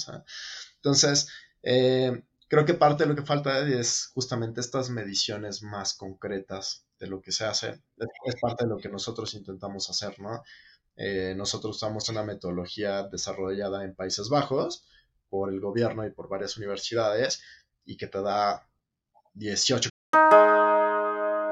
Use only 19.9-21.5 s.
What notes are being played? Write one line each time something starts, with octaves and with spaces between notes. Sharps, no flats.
D#4
G#3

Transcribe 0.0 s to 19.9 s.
sea. Entonces, eh, creo que parte de lo que falta es justamente estas mediciones más concretas de lo que se hace. Es, parte de lo que nosotros intentamos hacer, ¿no? Eh, nosotros usamos una metodología desarrollada en Países Bajos por el gobierno y por varias universidades y que te da 18